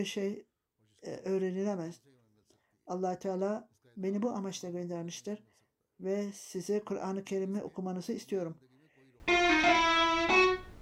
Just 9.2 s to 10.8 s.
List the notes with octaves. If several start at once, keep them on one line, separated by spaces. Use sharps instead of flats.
F4
D#4
F4
E4
F#4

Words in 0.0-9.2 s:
şey e, öğrenilemez. allah Teala beni bu amaçla göndermiştir ve size Kur'an-ı Kerim'i okumanızı istiyorum